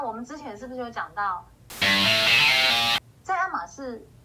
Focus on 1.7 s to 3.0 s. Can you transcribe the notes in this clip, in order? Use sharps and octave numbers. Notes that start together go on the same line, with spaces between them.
G2
A2
A#2
D3
C3
A#2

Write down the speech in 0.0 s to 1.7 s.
我们之前是不是有讲到，